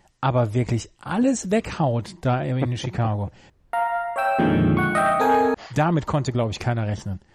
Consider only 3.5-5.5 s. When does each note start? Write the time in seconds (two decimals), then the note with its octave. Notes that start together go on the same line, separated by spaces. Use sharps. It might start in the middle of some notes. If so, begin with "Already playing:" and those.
3.73 F5 A#5
4.16 C#5 E5 G5 E6
4.39 F2 A#2 D3 D#3 F3 G#3
4.77 F#5 C#6
4.95 D#5 E5 G5
5.20 C4 A4 A#4 G#5